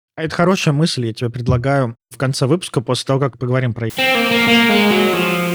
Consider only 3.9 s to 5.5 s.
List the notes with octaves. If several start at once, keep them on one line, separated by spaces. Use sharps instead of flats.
C4
A#3
A#3
A#3
G#3
F#3
F3